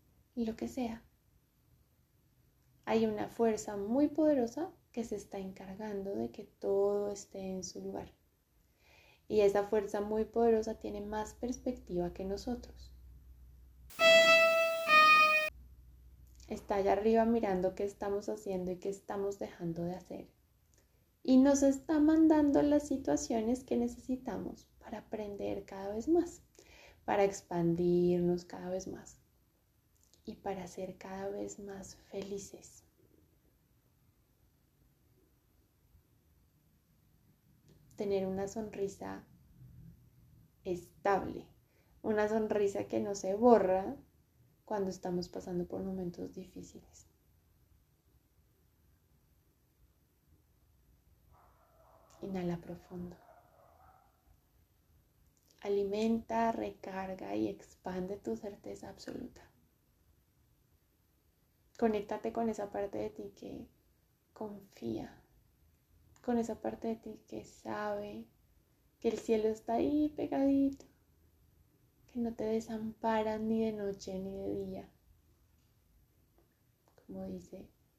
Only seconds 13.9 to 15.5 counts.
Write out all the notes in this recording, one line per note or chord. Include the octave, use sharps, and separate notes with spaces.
E5
D#5